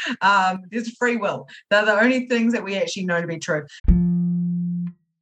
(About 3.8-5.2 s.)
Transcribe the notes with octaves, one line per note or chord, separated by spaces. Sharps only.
F3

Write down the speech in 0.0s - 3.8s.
Um, there's free will. They're the only things that we actually know to be true.